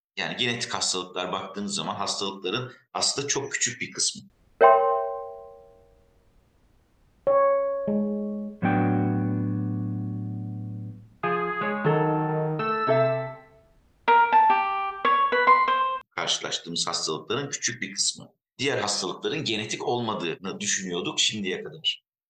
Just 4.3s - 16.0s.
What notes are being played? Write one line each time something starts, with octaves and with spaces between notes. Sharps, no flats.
A#4 C#5 E5 G5 C6
C#5
G#3
A2 F#3 B3 D4 F#4 G5
F3 G#4
G#3 C#5
D#3 F#3 A4
D#3
A3 E6
C3 A4 E5
A#4
A5
G4
C#5
B4
C6
C5